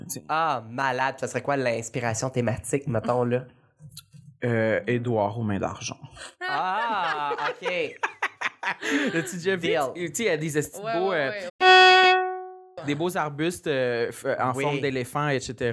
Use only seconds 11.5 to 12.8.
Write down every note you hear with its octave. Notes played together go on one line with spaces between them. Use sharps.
F#4